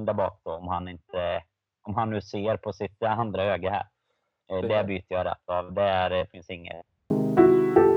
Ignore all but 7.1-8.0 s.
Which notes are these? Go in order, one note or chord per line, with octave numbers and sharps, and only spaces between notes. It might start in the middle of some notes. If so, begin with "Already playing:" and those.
Already playing: C3 D#3 G#3
E4 F#4
G4 A4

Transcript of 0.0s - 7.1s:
där bak då, om han inte om han nu ser på sitt andra öga här. Eh, det byter jag rätt av. Där finns inget